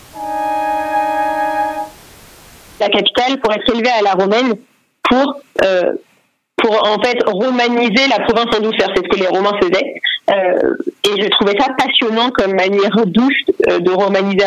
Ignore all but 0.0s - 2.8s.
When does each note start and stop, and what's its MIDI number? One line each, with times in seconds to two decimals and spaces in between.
0.14 1.86 62
0.14 1.86 63
0.14 1.86 80